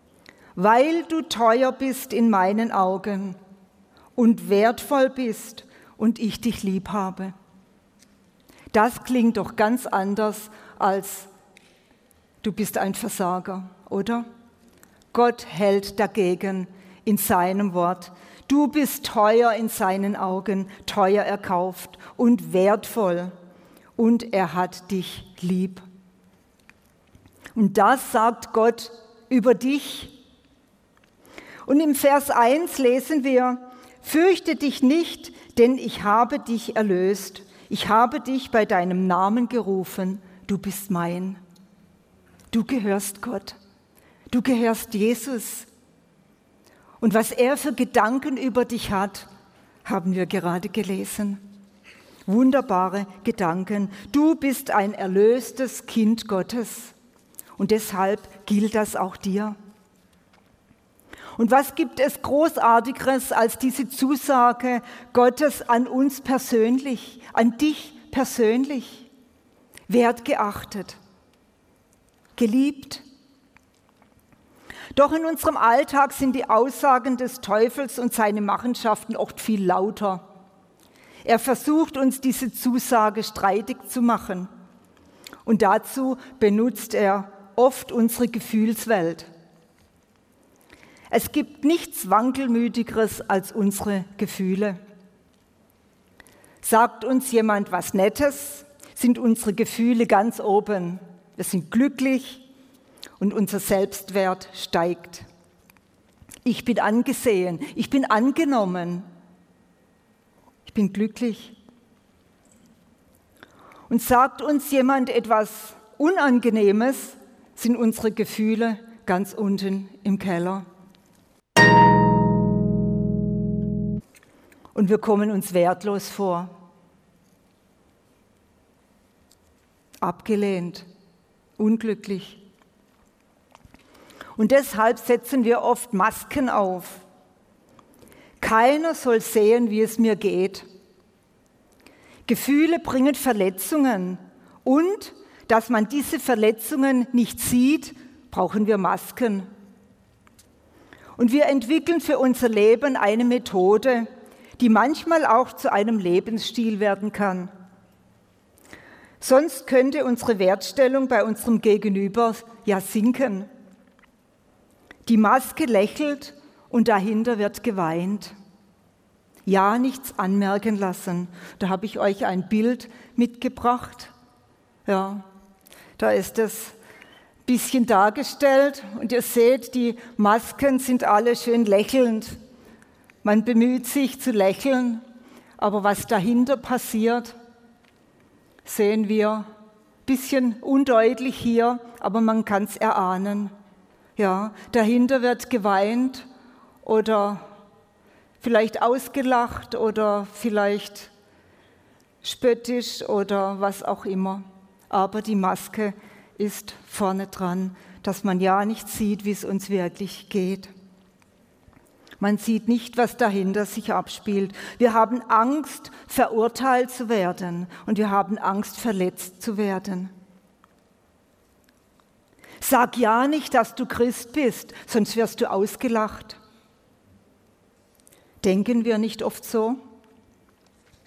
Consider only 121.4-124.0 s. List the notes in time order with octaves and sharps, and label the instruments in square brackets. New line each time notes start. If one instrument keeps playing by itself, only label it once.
[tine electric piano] B1 E3 G#3 [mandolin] A#5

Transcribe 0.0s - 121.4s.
Weil du teuer bist in meinen Augen und wertvoll bist und ich dich lieb habe. Das klingt doch ganz anders als du bist ein Versager, oder? Gott hält dagegen in seinem Wort. Du bist teuer in seinen Augen, teuer erkauft und wertvoll. Und er hat dich lieb. Und das sagt Gott über dich. Und im Vers 1 lesen wir, Fürchte dich nicht, denn ich habe dich erlöst. Ich habe dich bei deinem Namen gerufen. Du bist mein. Du gehörst Gott. Du gehörst Jesus. Und was er für Gedanken über dich hat, haben wir gerade gelesen. Wunderbare Gedanken. Du bist ein erlöstes Kind Gottes. Und deshalb gilt das auch dir. Und was gibt es Großartigeres als diese Zusage Gottes an uns persönlich, an dich persönlich? Wertgeachtet, geliebt, doch in unserem Alltag sind die Aussagen des Teufels und seine Machenschaften oft viel lauter. Er versucht uns diese Zusage streitig zu machen. Und dazu benutzt er oft unsere Gefühlswelt. Es gibt nichts Wankelmütigeres als unsere Gefühle. Sagt uns jemand was Nettes, sind unsere Gefühle ganz oben. Wir sind glücklich, und unser Selbstwert steigt. Ich bin angesehen, ich bin angenommen, ich bin glücklich. Und sagt uns jemand etwas Unangenehmes, sind unsere Gefühle ganz unten im Keller.